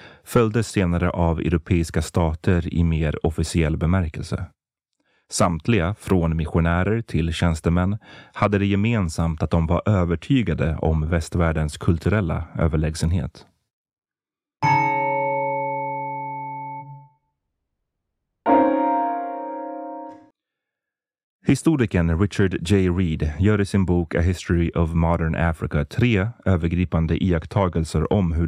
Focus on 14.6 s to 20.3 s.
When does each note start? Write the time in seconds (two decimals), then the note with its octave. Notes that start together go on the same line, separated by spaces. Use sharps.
14.63 C#3 A5 A#5 C#7
18.46 C4 C#4 D#4 F4 A#4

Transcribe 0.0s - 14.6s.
följdes senare av europeiska stater i mer officiell bemärkelse. Samtliga, från missionärer till tjänstemän, hade det gemensamt att de var övertygade om västvärldens kulturella överlägsenhet.